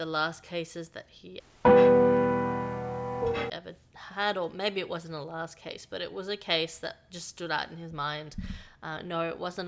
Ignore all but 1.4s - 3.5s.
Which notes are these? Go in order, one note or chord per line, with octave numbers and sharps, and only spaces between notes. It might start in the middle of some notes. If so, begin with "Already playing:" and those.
E2 B2 G3 B3 G4 B4
A#4